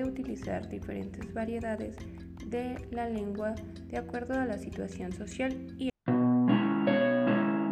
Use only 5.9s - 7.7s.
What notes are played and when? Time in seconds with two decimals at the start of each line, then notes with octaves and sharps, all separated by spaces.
6.08 B2
6.48 G#3 C#4 E4
6.87 B2 C#5
7.27 G#3 C#4 E4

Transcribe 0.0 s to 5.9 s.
utilizar diferentes variedades de la lengua de acuerdo a la situación social y